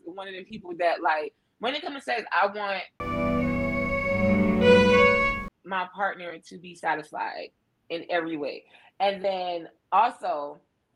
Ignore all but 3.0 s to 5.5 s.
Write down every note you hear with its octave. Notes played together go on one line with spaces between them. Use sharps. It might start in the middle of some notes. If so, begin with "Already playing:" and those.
Already playing: G2 E3 B3 D5
C#5
G2 F#3 A3
B4
C#5